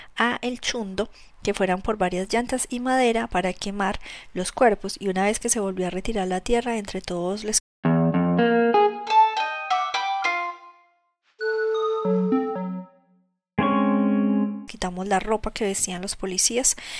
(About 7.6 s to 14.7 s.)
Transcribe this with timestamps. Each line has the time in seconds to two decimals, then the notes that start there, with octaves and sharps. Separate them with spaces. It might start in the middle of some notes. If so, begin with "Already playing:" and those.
7.85 E2
8.14 F2
8.39 A#3
8.74 G#4
9.07 A4 A5
9.37 D#5 G5
9.70 E5 F#5 D6
9.94 G5 B5 D6
10.24 F4 F5
11.41 A4 F#6
11.74 D#6
12.05 F#3
12.32 C4
12.55 F#3
13.59 G#3 C4 C#4 C#6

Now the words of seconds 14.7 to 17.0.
quitamos la ropa que vestían los policías